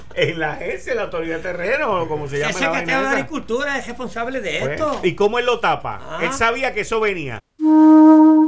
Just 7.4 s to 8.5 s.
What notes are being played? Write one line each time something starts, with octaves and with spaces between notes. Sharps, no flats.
D#4